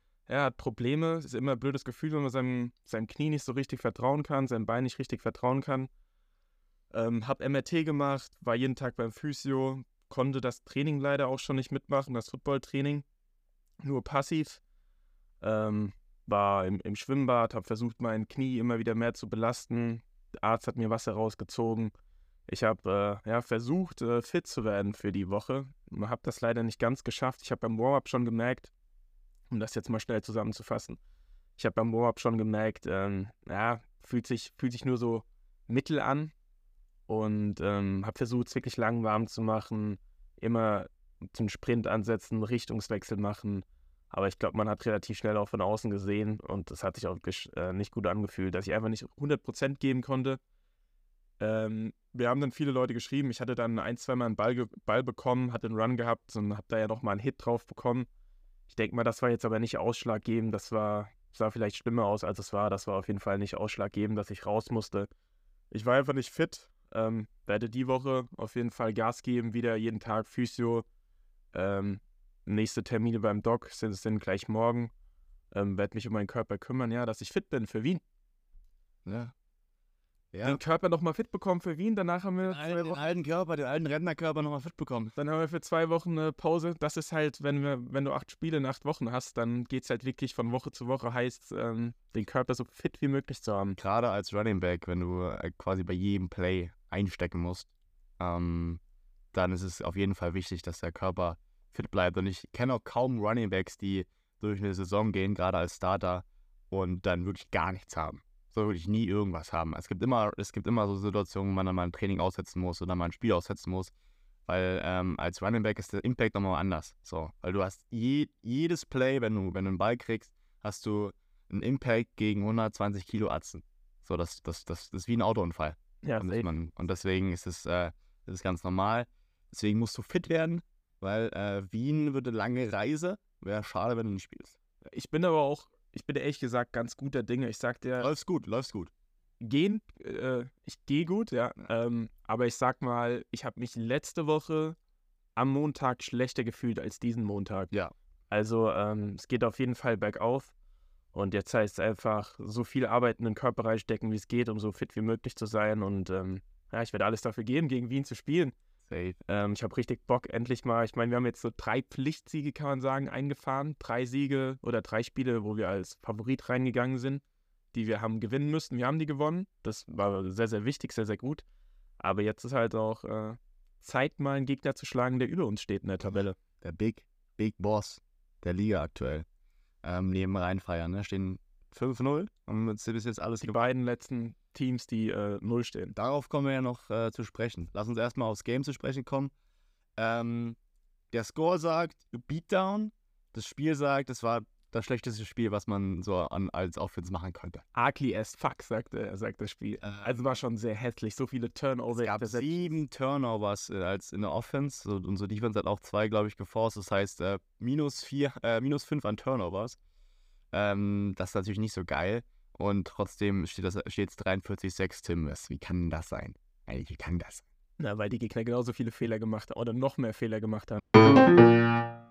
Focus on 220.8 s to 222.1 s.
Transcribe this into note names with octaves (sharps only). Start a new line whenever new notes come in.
A2
C#3
C4
F3
A#2